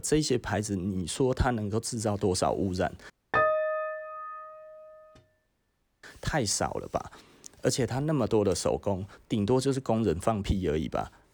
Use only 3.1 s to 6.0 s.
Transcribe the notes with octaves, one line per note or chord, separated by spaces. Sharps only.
D#5 D#6 A6